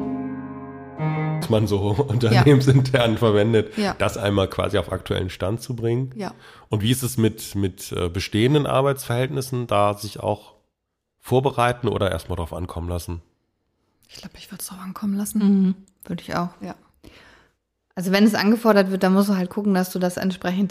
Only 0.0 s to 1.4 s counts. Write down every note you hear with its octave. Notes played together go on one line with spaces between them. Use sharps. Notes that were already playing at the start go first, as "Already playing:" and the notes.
Already playing: F2 C#3 G#3
D#3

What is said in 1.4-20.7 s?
das man so unternehmensintern verwendet, Ja. das einmal quasi auf aktuellen Stand zu bringen. Ja. Und wie ist es mit, mit äh, bestehenden Arbeitsverhältnissen, da sich auch vorbereiten oder erstmal drauf ankommen lassen? Ich glaube, ich würde es drauf ankommen lassen. Mhm. Würde ich auch. Ja. Also wenn es angefordert wird, dann musst du halt gucken, dass du das entsprechend